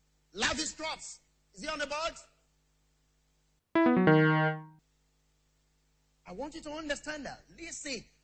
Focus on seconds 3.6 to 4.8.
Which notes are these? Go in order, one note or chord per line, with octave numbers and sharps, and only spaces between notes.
E4
B3
F#3
D#3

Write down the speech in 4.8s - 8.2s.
I want you to understand that. Listen,